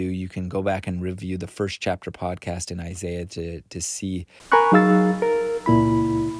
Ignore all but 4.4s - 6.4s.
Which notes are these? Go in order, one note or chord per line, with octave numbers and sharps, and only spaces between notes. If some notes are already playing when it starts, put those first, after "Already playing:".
A#4 G#5 A#5 B5 C#6 F#6
F#3 D#4 G#4 F5 E6 A6
A#4
C#2 A#2 E4 B5